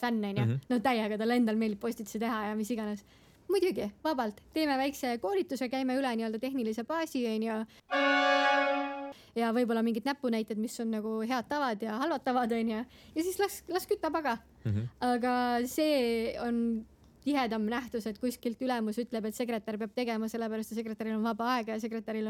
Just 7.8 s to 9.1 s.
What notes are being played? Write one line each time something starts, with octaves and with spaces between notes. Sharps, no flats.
C#4 C#5 D5 F#5